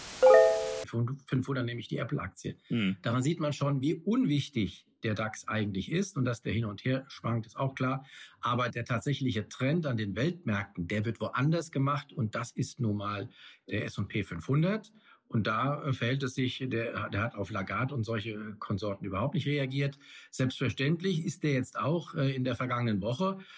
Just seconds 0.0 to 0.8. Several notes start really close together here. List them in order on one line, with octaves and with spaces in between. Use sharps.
C5 G#5 A4 E5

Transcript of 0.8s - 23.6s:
500, nämlich die Apple-Aktie. Mhm. Daran sieht man schon, wie unwichtig der DAX eigentlich ist und dass der hin und her schwankt, ist auch klar. Aber der tatsächliche Trend an den Weltmärkten, der wird woanders gemacht und das ist nun mal der S&P 500. Und da äh, verhält es sich, der, der hat auf Lagarde und solche Konsorten überhaupt nicht reagiert. Selbstverständlich ist der jetzt auch äh, in der vergangenen Woche